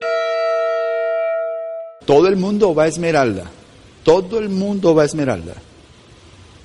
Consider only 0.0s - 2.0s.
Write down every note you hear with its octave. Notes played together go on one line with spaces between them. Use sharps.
A#4 E5